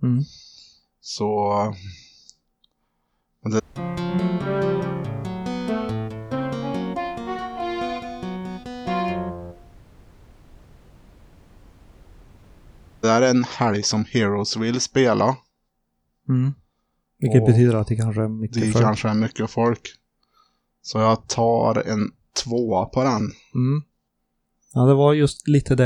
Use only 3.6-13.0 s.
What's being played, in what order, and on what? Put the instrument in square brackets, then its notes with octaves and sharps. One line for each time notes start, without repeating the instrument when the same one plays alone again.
[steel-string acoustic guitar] C#3 [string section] F3
[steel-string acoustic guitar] F3
[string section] F#3
[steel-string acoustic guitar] A3
[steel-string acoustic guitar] C#3 [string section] G3
[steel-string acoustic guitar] F3
C#3
A2
F#3
B3
[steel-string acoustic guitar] A2 [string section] A3
[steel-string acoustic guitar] A2
A2
[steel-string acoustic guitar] C#3 [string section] C4
[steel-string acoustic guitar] A#3
[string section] C#4
[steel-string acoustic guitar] F#3
[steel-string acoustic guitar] F#3 [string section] F4
[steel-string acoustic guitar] A#3
[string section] F#4
[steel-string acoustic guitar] A#3
[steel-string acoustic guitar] C#3 [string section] F4
[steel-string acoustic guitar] B3
B3
F#3
B3
B3
[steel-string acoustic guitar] F#3 [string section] F4
[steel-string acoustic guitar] F2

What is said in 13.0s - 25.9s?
där är en helg som Heroes vill spela. Mm. Vilket Och betyder att det kanske är mycket Det för. kanske är mycket folk. Så jag tar en tvåa på den. Mm. Ja, det var just lite det